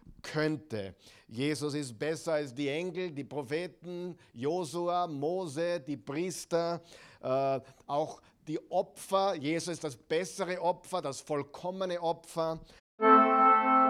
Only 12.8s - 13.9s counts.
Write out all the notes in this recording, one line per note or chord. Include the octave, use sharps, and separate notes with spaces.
A3 C4 A4
A3
A3
C4